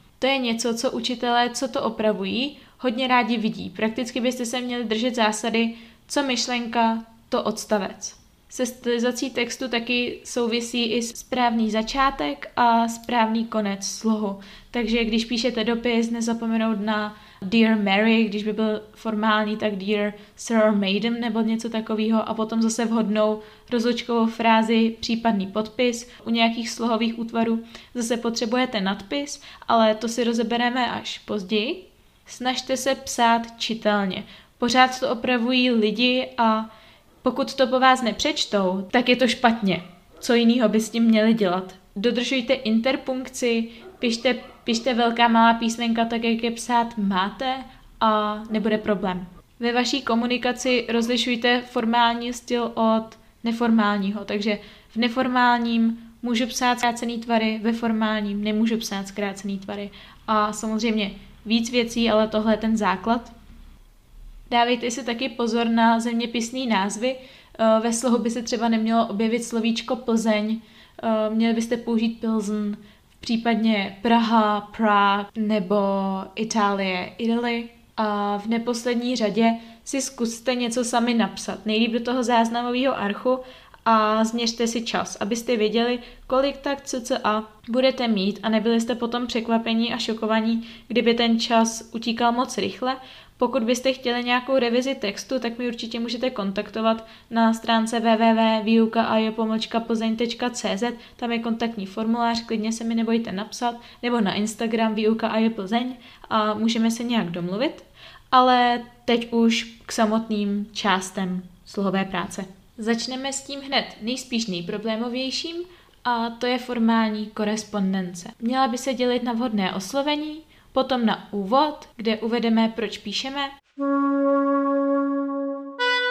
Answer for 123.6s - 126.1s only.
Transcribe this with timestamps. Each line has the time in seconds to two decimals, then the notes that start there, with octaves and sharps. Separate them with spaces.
123.78 C#4
125.79 B4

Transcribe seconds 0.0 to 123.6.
To je něco, co učitelé, co to opravují, hodně rádi vidí. Prakticky byste se měli držet zásady, co myšlenka, to odstavec. Se stylizací textu taky souvisí i správný začátek a správný konec slohu. Takže když píšete dopis, nezapomenout na Dear Mary, když by byl formální, tak Dear Sir Maiden nebo něco takového a potom zase vhodnou rozlučkovou frázi, případný podpis. U nějakých slohových útvarů zase potřebujete nadpis, ale to si rozebereme až později. Snažte se psát čitelně. Pořád to opravují lidi a pokud to po vás nepřečtou, tak je to špatně. Co jiného by s tím měli dělat? Dodržujte interpunkci, pište, pište velká malá písmenka tak, jak je psát máte a nebude problém. Ve vaší komunikaci rozlišujte formální styl od neformálního, takže v neformálním můžu psát zkrácený tvary, ve formálním nemůžu psát zkrácený tvary. A samozřejmě víc věcí, ale tohle je ten základ. Dávejte si taky pozor na zeměpisné názvy. Eh, ve slohu by se třeba nemělo objevit slovíčko Plzeň, eh, měli byste použít Pilsen, případně Praha, Prague nebo Itálie, Italy. A v neposlední řadě si zkuste něco sami napsat. Nejlíp do toho záznamového archu a změřte si čas, abyste věděli, kolik tak cca budete mít a nebyli jste potom překvapení a šokovaní, kdyby ten čas utíkal moc rychle. Pokud byste chtěli nějakou revizi textu, tak mi určitě můžete kontaktovat na stránce www.výuka.plzeň.cz tam je kontaktní formulář, klidně se mi nebojte napsat, nebo na Instagram výuka a Plzeň a můžeme se nějak domluvit. Ale teď už k samotným částem slohové práce. Začneme s tím hned nejspíš nejproblémovějším a to je formální korespondence. Měla by se dělit na vhodné oslovení, potom na úvod, kde uvedeme, proč píšeme.